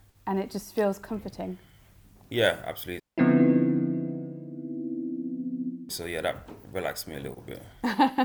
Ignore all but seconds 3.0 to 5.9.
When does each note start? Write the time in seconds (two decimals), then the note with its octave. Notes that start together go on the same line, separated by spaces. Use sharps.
3.18 D3 F3 B3 C4 D#4 E4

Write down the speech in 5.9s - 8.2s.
So yeah, that relaxed me a little bit.